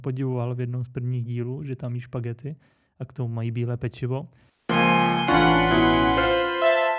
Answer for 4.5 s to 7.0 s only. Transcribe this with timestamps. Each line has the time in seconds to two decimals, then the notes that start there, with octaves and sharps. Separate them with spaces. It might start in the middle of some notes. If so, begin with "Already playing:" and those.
4.69 C#2 F3 A#3 G#5 C6
5.28 A1 C#4 D4 F4 B4 F#5 C6 C#6
5.71 B2 E4
6.17 F4 C5 F6
6.62 E5 A5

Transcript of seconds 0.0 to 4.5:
podivoval v jednom z prvních dílů, že tam jí špagety a k tomu mají bílé pečivo,